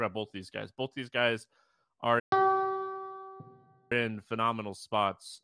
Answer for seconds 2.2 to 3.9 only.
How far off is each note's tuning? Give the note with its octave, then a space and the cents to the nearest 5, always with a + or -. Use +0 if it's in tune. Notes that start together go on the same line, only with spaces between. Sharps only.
G4 -35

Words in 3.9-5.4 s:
in phenomenal spots.